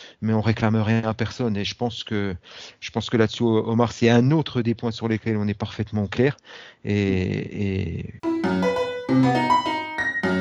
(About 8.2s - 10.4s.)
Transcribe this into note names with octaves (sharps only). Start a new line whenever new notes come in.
E4
F#2
B4
B4
C3
B3
D#4
B5
D#4
A#6
F#2